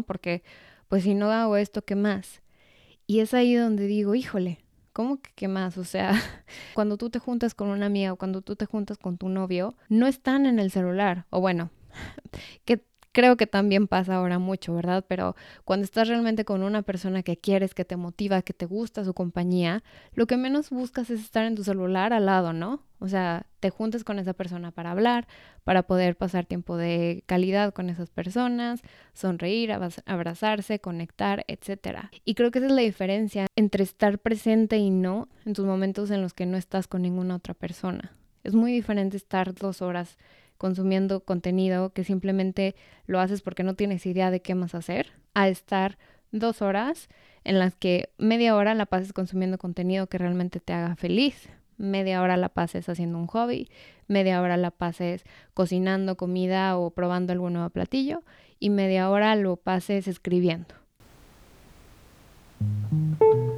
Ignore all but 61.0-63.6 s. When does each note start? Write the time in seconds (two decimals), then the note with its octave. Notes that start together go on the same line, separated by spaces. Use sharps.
62.61 G#2
62.92 D#3
63.21 A4
63.34 B2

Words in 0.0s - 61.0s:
Porque pues si no hago esto, ¿qué más? Y es ahí donde digo, híjole, ¿Cómo que qué más? O sea, cuando tú te juntas con una amiga o cuando tú te juntas con tu novio, no están en el celular. O bueno, que creo que también pasa ahora mucho, ¿verdad? Pero cuando estás realmente con una persona que quieres, que te motiva, que te gusta su compañía, lo que menos buscas es estar en tu celular al lado, ¿no? O sea, te juntas con esa persona para hablar, para poder pasar tiempo de calidad con esas personas, sonreír, abrazarse, conectar, etc. Y creo que esa es la diferencia entre estar presente y no en tus momentos en los que no estás con ninguna otra persona. Es muy diferente estar dos horas consumiendo contenido que simplemente lo haces porque no tienes idea de qué más hacer, a estar dos horas en las que media hora la pases consumiendo contenido que realmente te haga feliz, media hora la pases haciendo un hobby, media hora la pases cocinando comida o probando algún nuevo platillo y media hora lo pases escribiendo.